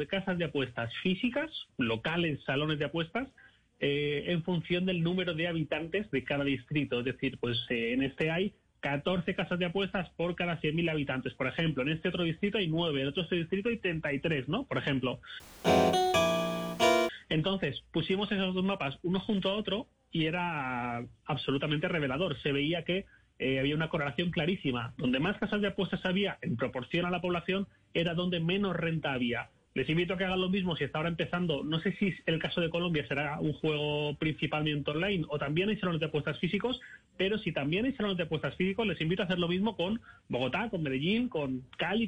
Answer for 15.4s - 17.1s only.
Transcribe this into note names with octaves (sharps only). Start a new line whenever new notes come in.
F2 G#2 E3 F#3 C4
F#4
A#1 E4 G#5 D6
A#3 E4 F4 A#4 B4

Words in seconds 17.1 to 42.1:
Entonces, pusimos esos dos mapas uno junto a otro y era absolutamente revelador. Se veía que eh, había una correlación clarísima. Donde más casas de apuestas había en proporción a la población era donde menos renta había. Les invito a que hagan lo mismo si está ahora empezando. No sé si el caso de Colombia será un juego principalmente online o también hay salones de apuestas físicos, pero si también hay salones de apuestas físicos, les invito a hacer lo mismo con Bogotá, con Medellín, con Cali,